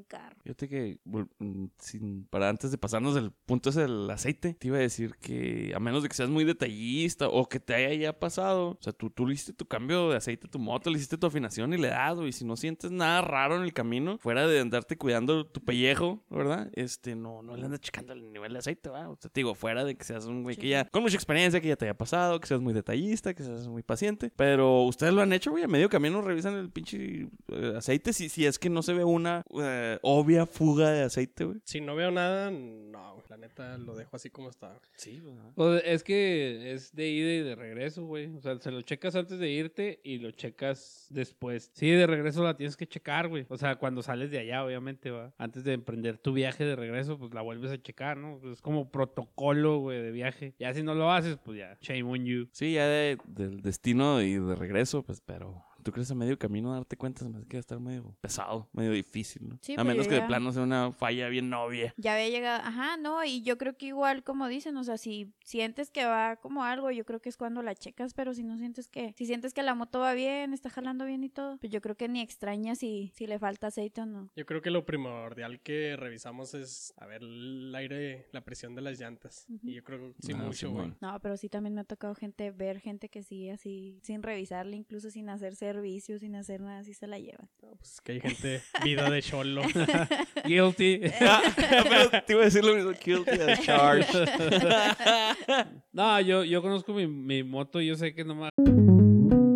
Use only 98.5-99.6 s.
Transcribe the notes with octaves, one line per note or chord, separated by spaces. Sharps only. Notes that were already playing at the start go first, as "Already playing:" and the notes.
C#4
G#2 B3
G#3
F#3
G#3
E3
C#3 B3